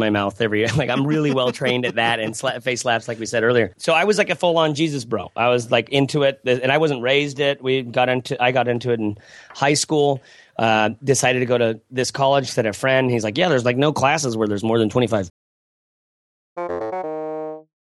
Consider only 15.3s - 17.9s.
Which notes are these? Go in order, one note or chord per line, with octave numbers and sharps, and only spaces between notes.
F3
F2
A2
F#3
D#3